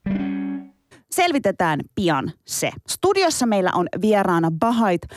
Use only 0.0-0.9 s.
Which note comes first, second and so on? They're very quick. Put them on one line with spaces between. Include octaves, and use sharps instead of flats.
G3 A3 D4 C#4